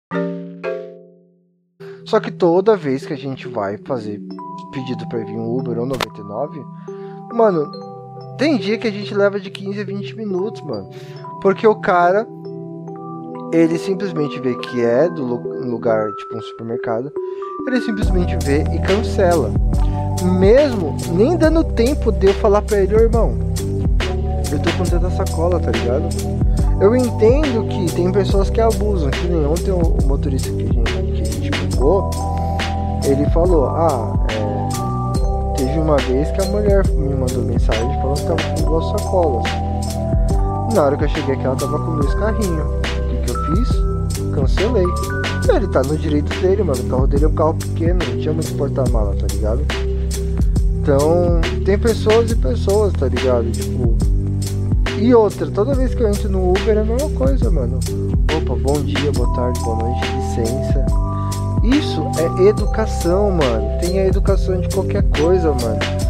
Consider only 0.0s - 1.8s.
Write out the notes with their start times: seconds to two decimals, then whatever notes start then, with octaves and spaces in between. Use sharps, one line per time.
0.11 F3 C#4 G4 A#4 D5
0.64 F#4 G#4 A4 C5 E5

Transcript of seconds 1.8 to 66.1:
Só que toda vez que a gente vai fazer pedido pra vir um Uber ou 99, mano, tem dia que a gente leva de 15 a 20 minutos, mano. Porque o cara, ele simplesmente vê que é do lugar, tipo um supermercado, ele simplesmente vê e cancela. Mesmo nem dando tempo de eu falar pra ele, irmão, eu tô com tanta sacola, tá ligado? Eu entendo que tem pessoas que abusam, que nem ontem o motorista que a gente, que a gente pegou, ele falou, ah, é, teve uma vez que a mulher me mandou mensagem falando que tava com duas sacolas. Na hora que eu cheguei aqui, ela tava com dois carrinhos. Fiz? Cancelei. Ele tá no direito dele, mano. O carro dele é um carro pequeno, não tinha muito porta-mala, tá ligado? Então, tem pessoas e pessoas, tá ligado? Tipo. E outra, toda vez que eu entro no Uber é a mesma coisa, mano. Opa, bom dia, boa tarde, boa noite, licença. Isso é educação, mano. Tem a educação de qualquer coisa, mano.